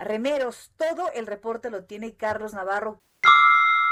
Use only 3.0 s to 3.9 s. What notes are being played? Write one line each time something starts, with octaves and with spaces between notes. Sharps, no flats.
D6 E6 F6 C7